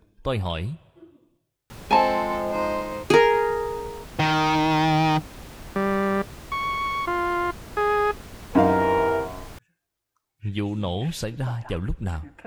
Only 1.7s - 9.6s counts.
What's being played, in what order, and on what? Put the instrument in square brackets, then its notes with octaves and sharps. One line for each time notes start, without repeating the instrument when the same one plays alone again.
[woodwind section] F3 G#3 [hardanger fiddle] C4 A4 [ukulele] G#5 A5
[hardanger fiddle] D#4 C5
[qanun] G#4 A#4
[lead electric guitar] D#3
[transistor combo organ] G3
C#6
F4
G#4
[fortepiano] F#2 D#4 F5 [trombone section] C3 E3 A#4